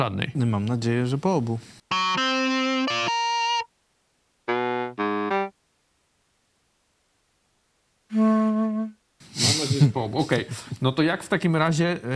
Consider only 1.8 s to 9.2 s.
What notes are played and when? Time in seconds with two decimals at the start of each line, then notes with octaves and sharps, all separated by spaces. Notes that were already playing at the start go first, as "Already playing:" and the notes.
1.92 F#3
2.17 C4
2.88 F4 D5
3.08 A#4
4.48 B2
4.99 G#2
5.30 G3
8.11 A3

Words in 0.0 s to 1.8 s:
żadnej? Mam nadzieję, że po obu.